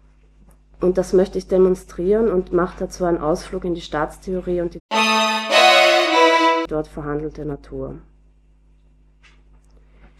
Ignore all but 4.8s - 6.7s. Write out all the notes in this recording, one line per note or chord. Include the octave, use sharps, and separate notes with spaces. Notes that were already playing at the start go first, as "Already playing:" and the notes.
A3 D#6
F4 C#5 D#5 E5 F#5 D#6
E4 B4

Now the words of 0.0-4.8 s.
Und das möchte ich demonstrieren und mache dazu einen Ausflug in die Staatstheorie und die